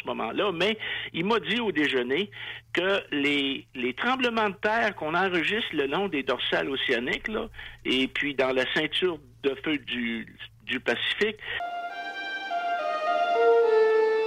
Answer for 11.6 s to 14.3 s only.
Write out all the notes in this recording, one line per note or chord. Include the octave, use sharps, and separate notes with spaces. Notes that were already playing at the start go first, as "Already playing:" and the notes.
Already playing: F5
G5
F5
D#5
F5
A#4
A4
A4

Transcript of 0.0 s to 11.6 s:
moment-là, mais il m'a dit au déjeuner que les, les tremblements de terre qu'on enregistre le long des dorsales océaniques, là, et puis dans la ceinture de feu du, du Pacifique